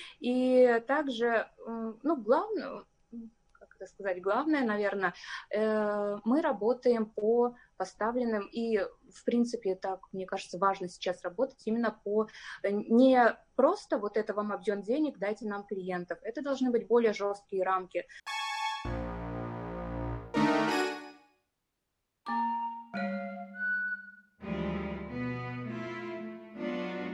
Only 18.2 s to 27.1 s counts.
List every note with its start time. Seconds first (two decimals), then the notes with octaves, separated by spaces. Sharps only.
18.27 G#5 A5 C#6
18.85 A#1
20.34 D#3 A3 D4 D#4 A#4
20.67 D4 F#4 G#5 A#6 D#7
22.26 A#3 A#5 D6
22.94 G3 G#3 C#5 F5
23.54 F#6
24.42 D2 E3 F3 G3 G#3 F4
25.08 B2 B3 B4
25.65 A3 E4 F4
26.16 A3
26.55 F#3 G#3 B3 D4 F4 F#4